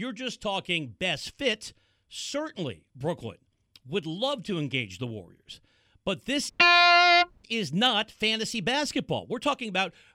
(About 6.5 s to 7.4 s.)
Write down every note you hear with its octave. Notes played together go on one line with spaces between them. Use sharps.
F4